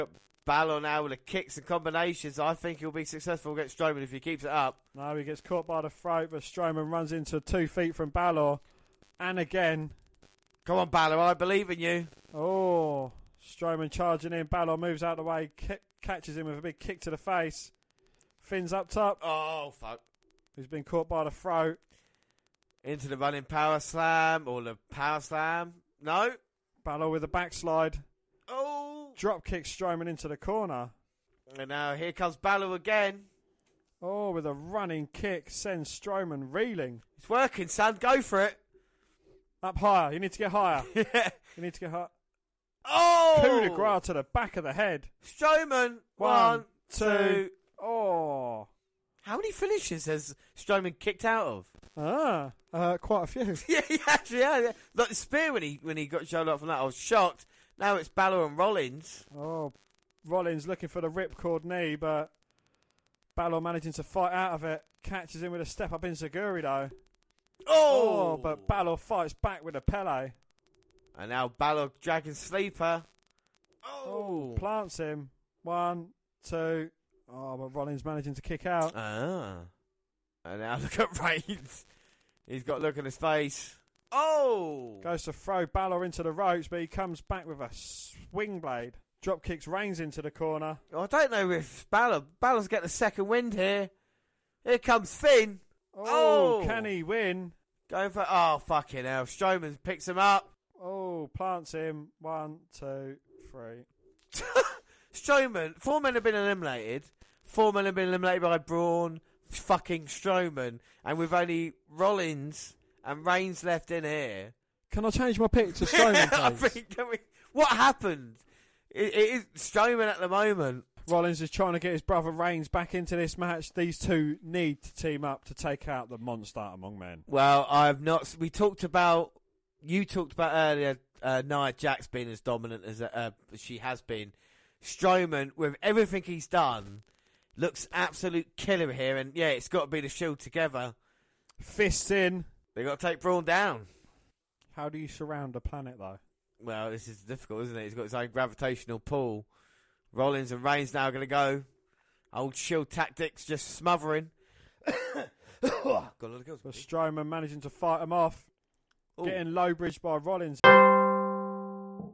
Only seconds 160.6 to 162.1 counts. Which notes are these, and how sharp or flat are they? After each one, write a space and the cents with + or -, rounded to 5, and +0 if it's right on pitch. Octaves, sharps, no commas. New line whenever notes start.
G3 +0 C5 -10